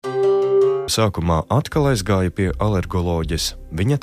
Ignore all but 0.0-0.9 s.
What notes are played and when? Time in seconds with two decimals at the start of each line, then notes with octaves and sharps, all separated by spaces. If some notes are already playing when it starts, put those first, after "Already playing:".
0.04 C3 G4
0.23 G3
0.42 C3
0.61 C#3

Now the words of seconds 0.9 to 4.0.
sākumā atkal aizgāja pie alergoloģijas, viņa